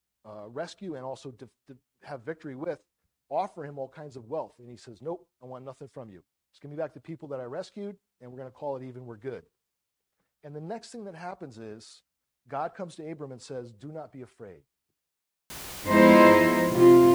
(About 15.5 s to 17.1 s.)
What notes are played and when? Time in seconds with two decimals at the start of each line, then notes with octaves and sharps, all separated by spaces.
15.89 F3 G#3 B3 D#4 E4 C5
16.71 C3 F4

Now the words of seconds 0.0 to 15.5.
uh, rescue and also have victory with offer him all kinds of wealth. And he says, Nope, I want nothing from you. Just give me back the people that I rescued, and we're going to call it even. We're good. And the next thing that happens is God comes to Abram and says, Do not be afraid.